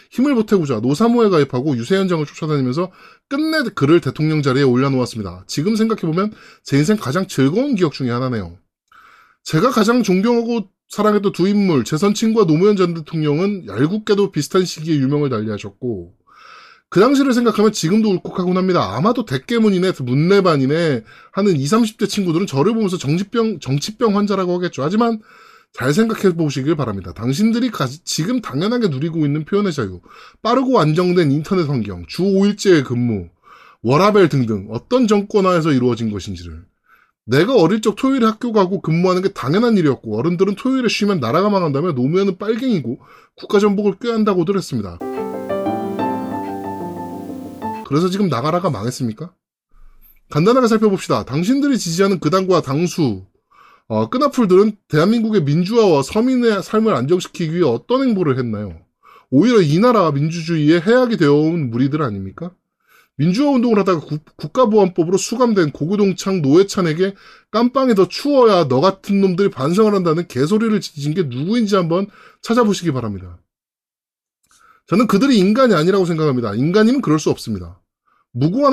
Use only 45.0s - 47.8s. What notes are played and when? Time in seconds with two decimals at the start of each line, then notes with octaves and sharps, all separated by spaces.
45.01 C4 G4
45.17 G3 A4
45.33 C4 C5
45.49 G3 D5
45.66 A2 G5
45.82 G3
45.99 C4 A5
46.15 G3
46.31 G2 A5
46.48 G2 G5
46.64 G2 A5
46.80 F3 A5
46.96 C4 A5
47.13 G2
47.29 C4
47.46 C4
47.62 A3 A5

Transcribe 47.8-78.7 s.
그래서 지금 나가라가 망했습니까? 간단하게 살펴봅시다. 당신들이 지지하는 그 당과 당수, 어, 끈아풀들은 대한민국의 민주화와 서민의 삶을 안정시키기 위해 어떤 행보를 했나요? 오히려 이 나라 민주주의의 해악이 되어온 무리들 아닙니까? 민주화 운동을 하다가 국, 국가보안법으로 수감된 고구동창 노회찬에게 깜빵이 더 추워야 너 같은 놈들이 반성을 한다는 개소리를 지진 게 누구인지 한번 찾아보시기 바랍니다. 저는 그들이 인간이 아니라고 생각합니다. 인간이면 그럴 수 없습니다. 무고한